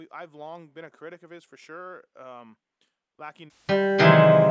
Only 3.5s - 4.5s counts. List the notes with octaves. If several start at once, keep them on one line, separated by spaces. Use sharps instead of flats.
G3
C3 D#3 E3 F#3 G#3 E4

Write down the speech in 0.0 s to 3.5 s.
We, I've long been a critic of his for sure. Um, lacking